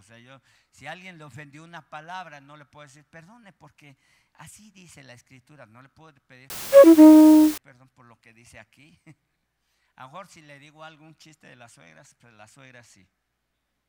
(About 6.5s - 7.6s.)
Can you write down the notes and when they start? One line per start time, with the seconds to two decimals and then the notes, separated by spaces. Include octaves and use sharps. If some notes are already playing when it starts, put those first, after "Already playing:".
6.73 C#5
6.85 E4
6.97 D#4